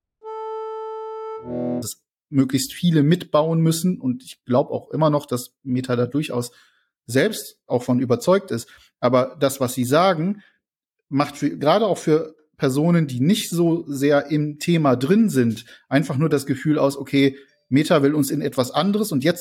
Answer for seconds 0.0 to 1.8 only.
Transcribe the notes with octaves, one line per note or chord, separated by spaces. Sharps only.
A4
E2 B2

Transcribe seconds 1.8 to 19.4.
es möglichst viele mitbauen müssen. Und ich glaube auch immer noch, dass Meta da durchaus selbst auch von überzeugt ist. Aber das, was sie sagen, macht für, gerade auch für Personen, die nicht so sehr im Thema drin sind, einfach nur das Gefühl aus, okay, Meta will uns in etwas anderes und jetzt